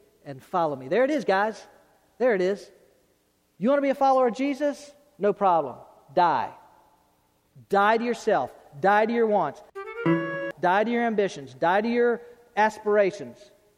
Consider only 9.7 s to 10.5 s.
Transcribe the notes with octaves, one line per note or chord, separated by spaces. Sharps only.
G4
A4
A#4
E3 C#5